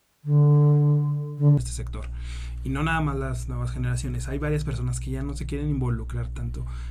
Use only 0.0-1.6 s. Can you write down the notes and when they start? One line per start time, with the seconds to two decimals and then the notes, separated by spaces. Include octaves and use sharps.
0.25 D3
1.38 D3